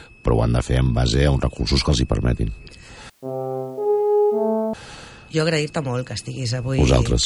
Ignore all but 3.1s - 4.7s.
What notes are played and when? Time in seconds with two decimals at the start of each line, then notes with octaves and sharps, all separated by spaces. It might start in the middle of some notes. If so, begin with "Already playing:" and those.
3.23 C3
3.78 G#4
4.32 A3